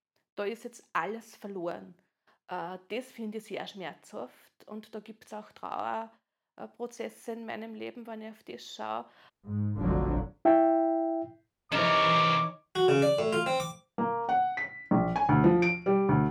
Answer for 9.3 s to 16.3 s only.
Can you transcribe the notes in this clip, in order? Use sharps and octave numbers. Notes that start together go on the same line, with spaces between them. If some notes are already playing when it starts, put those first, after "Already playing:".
G#2
F1 A#1 D3 F3 F#3
E4 E5 G5
C3 E3 D#4 A#4 C#5 D6
F#4
C#3
D5
A2
F4
C4
D6
A#3
F#5
B6
A#1
G#5
D2
F3
D7
G3
D2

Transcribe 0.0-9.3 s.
Da ist jetzt alles verloren. Äh, das finde ich sehr schmerzhaft und da gibt es auch Trauerprozesse in meinem Leben, wenn ich auf das schaue.